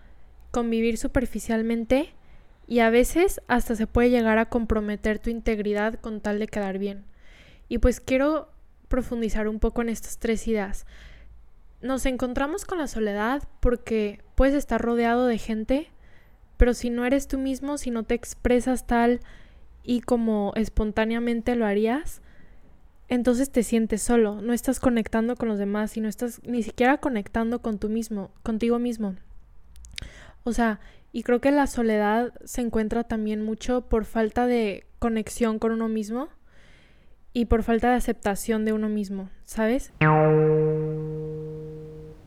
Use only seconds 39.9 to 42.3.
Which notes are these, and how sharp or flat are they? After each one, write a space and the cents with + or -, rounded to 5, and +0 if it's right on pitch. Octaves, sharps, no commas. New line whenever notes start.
D#3 -5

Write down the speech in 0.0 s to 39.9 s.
con vivir superficialmente y a veces hasta se puede llegar a comprometer tu integridad con tal de quedar bien. Y pues quiero profundizar un poco en estas tres ideas. Nos encontramos con la soledad porque puedes estar rodeado de gente, pero si no eres tú mismo, si no te expresas tal y como espontáneamente lo harías, entonces te sientes solo, no estás conectando con los demás y no estás ni siquiera conectando con tú mismo, contigo mismo. O sea, y creo que la soledad se encuentra también mucho por falta de conexión con uno mismo y por falta de aceptación de uno mismo, ¿sabes?